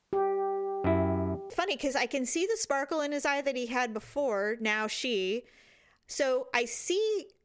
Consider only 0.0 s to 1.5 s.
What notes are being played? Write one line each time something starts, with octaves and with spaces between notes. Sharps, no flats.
G4
F#2 E4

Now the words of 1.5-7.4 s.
funny because I can see the sparkle in his eye that he had before. Now she. So I see